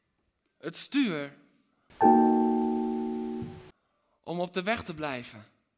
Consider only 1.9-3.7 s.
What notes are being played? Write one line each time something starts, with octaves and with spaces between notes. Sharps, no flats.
A#3 D#4 F#4 A4 G5 A5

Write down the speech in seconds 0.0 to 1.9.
het stuur